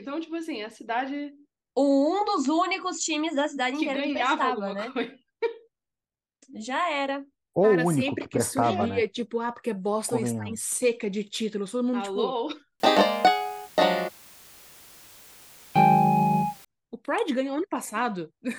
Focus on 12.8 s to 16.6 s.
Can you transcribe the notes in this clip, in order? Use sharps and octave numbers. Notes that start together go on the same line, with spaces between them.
C4 D4 D#4 G4 G#4
G#3 A#3 A4 C5 D5
G#4 F#5
F3 F#3 G#3 D4 D#5
D#3 F#3 G#3 G5 G#5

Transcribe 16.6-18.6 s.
O Pride ganhou ano passado.